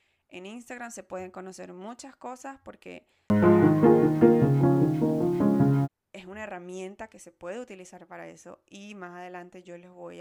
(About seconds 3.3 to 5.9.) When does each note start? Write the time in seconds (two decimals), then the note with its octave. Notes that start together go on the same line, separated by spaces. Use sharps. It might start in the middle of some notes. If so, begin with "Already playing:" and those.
Already playing: G#2
3.42 F3 G#3
3.62 D#3
3.83 A#3 F4 G#4
4.02 D#3
4.21 A#3 F4
4.41 C#3
4.61 F3 C#4
4.81 D#3
5.01 A#3 D#4
5.20 F3
5.40 G#3 C#4
5.60 C#3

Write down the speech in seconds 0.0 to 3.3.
En Instagram se pueden conocer muchas cosas porque